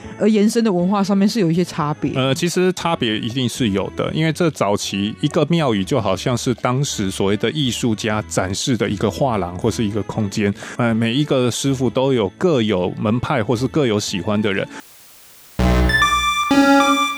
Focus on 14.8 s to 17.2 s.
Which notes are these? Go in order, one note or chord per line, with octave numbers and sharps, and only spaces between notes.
B1
A6
D6
C#4
D6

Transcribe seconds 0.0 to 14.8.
而延伸的文化上面是有一些差别。呃，其实差别一定是有的，因为这早期一个庙宇就好像是当时所谓的艺术家展示的一个画廊或是一个空间。呃，每一个师傅都有各有门派或是各有喜欢的人。